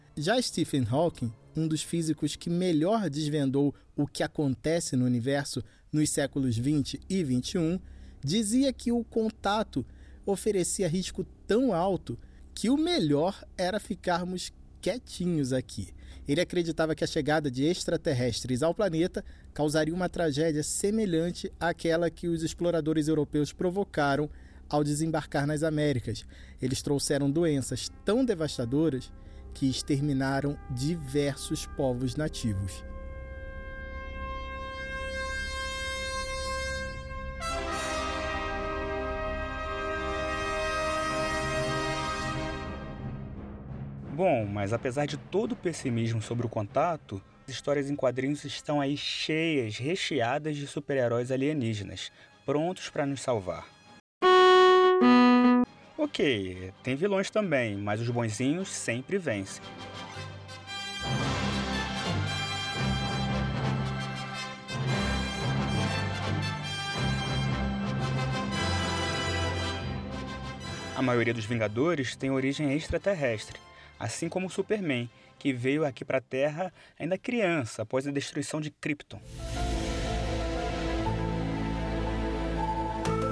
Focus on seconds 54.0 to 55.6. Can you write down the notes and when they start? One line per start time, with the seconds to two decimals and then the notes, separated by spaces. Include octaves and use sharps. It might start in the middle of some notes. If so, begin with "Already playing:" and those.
54.22 F#4
55.02 B3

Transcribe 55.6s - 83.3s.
Ok, tem vilões também, mas os bonzinhos sempre vencem. Maioria dos Vingadores tem origem extraterrestre, assim como o Superman, que veio aqui para a Terra ainda criança, após a destruição de Krypton.